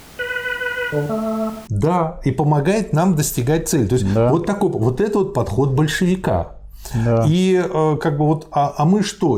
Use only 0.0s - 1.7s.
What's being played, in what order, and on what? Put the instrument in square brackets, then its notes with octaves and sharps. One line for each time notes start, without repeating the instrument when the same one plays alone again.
[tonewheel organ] B4
D3
A3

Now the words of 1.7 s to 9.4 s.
Да, и помогает нам достигать цели. То есть да. вот такой, вот это вот подход большевика. Да. И э, как бы вот, а, а мы что?